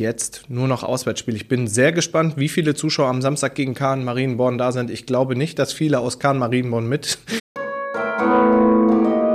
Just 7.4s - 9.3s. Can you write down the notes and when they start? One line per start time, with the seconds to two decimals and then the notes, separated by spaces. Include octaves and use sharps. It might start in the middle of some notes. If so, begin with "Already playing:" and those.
7.56 C#5
7.94 A#4 C5 E5 G5
8.18 A2 B3 C#5 C#6
8.52 F4
8.88 A#3 G4
9.04 D#5